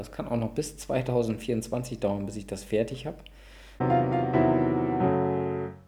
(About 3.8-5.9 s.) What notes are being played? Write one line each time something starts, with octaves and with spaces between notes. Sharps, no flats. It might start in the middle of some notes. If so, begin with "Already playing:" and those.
Already playing: E2 C3 D#3 F#3 B3
F4 F5
F4 F5
E2 C3 D#3 F#3 B3 E4 E5
F#2 C#3 F#3 A3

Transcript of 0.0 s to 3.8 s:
Das kann auch noch bis 2024 dauern, bis ich das fertig habe.